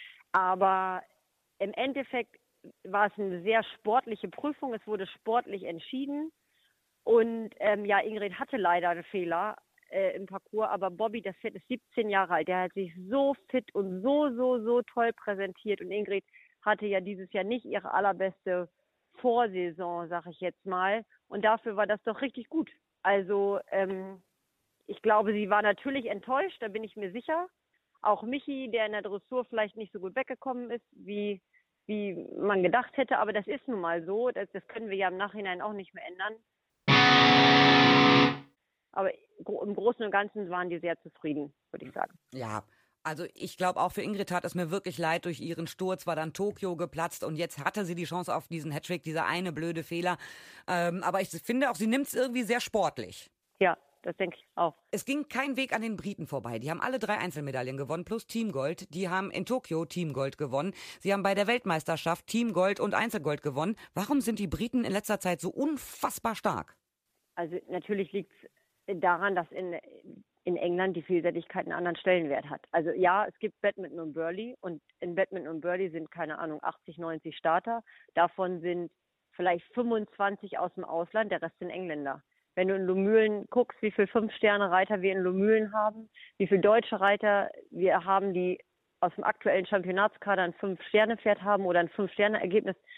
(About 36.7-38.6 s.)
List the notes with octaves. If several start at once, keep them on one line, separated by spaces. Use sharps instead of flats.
C#3 B3